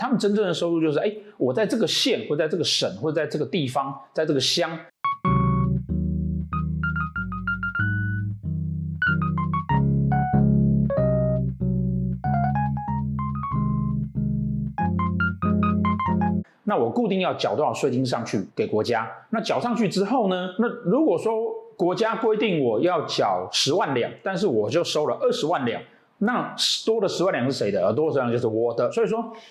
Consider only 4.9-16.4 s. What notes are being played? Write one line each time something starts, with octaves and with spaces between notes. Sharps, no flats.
C#6
C#2 C3 D#3 F#3 C#6
D#2 D#3 F#3
D#2 D#3 F#3 D#6
F6
F6
D#6
A#1 G#2 F#3 F6
D#6
F6
F6
F6
A#1 G#2 F#3 F#6
F2 D#3 F#3
F#6
F2 D#3 F#3 F6
D#6
C6
C#6
C#2 C#3 F3 G#3 A#5
F#5
C#2 C#3 F3 G#3
C#5
C2 C3 F#3 D#5
C2 C3 F#3
D#2 C#3 G#3 F#5
F5
F#5
G#5
G#5
D#2 C#3 G#3 A#5
C6
D#6
C#6
C2 C3 D#3 G#3 C6
C2 C3 D#3 G#3
F#2 F3 G#3 G#5
C6
F6
F#2 F3 G#3 D#6
D#6
C6
C6
F#2 F3 G#3 A#5
G#5